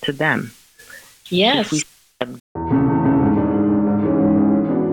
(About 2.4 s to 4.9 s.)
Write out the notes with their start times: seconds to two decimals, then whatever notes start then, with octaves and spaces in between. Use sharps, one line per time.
2.55 E2
2.71 C#3 E3 A3
2.88 E2
3.05 C#3 E3 A3
3.20 G#2
3.37 G#3 D4
3.53 G#2
3.70 G#3 D4
3.87 G#2
4.03 E3 G#3 C#4
4.19 G#2
4.35 E3 G#3 C#4
4.53 E3
4.69 B3 D4 F#4